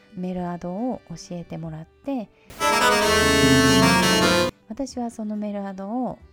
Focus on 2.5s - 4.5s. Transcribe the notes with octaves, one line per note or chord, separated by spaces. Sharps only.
G#3 D4 E4
A#3
G#3 B3
A#3
E2 A3
C#3
C3
F#3
F3 A#3
G#2 A3
F3 B3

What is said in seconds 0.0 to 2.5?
メールアドを教えてもらって